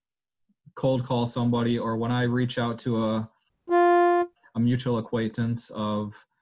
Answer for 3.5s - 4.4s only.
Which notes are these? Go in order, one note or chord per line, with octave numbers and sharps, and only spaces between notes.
F4